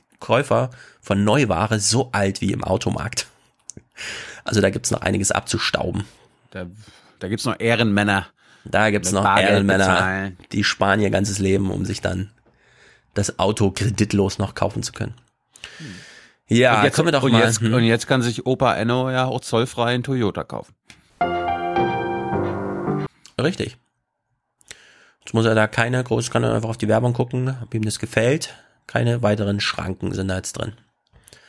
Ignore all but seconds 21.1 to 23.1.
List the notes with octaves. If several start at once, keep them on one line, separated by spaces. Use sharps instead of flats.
F2 F3 F5
G5
C2 A#2 F3 G5
G1 G2 F3
D3 G3